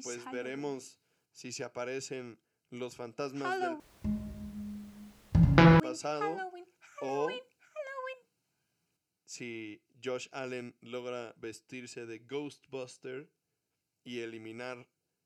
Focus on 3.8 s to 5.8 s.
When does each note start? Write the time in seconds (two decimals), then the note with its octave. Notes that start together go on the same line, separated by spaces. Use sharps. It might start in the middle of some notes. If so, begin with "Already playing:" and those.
4.04 G#3
5.35 D#3
5.43 C#3
5.58 E3